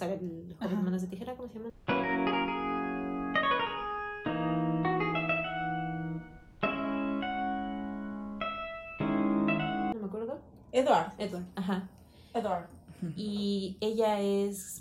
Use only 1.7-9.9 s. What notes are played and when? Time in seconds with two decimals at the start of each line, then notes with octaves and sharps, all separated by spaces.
1.88 F#3 A#3 C#4 E4 B4
2.04 A#4
2.27 G#4
2.33 A#4
2.48 G#4
3.36 D#5
3.43 C#5
3.51 B4
3.59 A#4
3.67 G#4
4.26 E3 A#3 D#4
4.85 F#4
5.00 G#4
5.15 E5
5.29 E5
5.44 F#5
6.63 G#3 C#4 E4 E5
7.22 F#5
8.41 E5
9.00 D#3 G#3 C#4 E4
9.48 E5
9.60 F#5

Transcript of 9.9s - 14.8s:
No me acuerdo. Edward. Edward. Ajá. Edward. Y ella es,